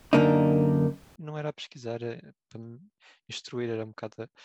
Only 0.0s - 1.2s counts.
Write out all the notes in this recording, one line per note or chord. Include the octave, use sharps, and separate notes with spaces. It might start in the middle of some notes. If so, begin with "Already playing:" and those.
F#2 D3 A#3 D4 D#4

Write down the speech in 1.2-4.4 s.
não era a pesquisar, era para me instruir, era um bocado a,